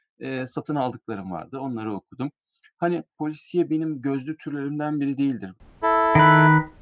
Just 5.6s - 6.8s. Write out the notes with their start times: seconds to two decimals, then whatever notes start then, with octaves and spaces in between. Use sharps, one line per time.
5.83 E4 A4
6.15 D#3 B4